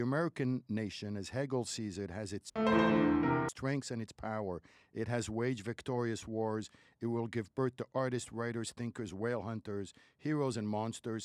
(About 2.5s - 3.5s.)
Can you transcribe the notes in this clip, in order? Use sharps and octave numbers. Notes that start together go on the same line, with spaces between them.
A3
C5
E2
C5
D3
E2
C3 A#4